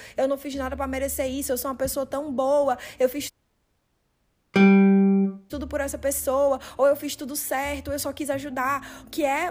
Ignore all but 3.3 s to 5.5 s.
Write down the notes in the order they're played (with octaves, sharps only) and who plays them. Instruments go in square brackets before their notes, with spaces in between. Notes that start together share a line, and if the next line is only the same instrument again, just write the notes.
[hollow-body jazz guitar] G3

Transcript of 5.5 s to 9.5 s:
tudo por essa pessoa, ou eu fiz tudo certo, eu só quis ajudar que é